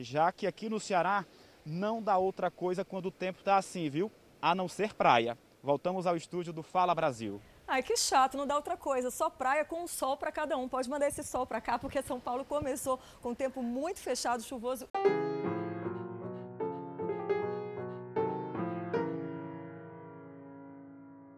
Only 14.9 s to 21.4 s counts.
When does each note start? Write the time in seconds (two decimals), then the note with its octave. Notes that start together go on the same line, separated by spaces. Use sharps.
14.94 G4
15.05 C#3 E3 G#4
15.44 A2 F3
15.82 A#2 F#3
16.22 B2 F#3
16.60 C#3 F3 A4
16.99 A2 F3 A4
17.09 G#4
17.19 G4
17.29 G#4
17.38 B2 F#3
17.77 B2 F#3
18.16 C3 D#3 F#3 A4
18.55 A2 F3
18.94 C#3 E3 A#4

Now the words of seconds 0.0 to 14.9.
já que aqui no Ceará não dá outra coisa quando o tempo está assim, viu? A não ser praia. Voltamos ao estúdio do Fala Brasil. Ai, que chato, não dá outra coisa. Só praia com um sol para cada um. Pode mandar esse sol para cá, porque São Paulo começou com tempo muito fechado, chuvoso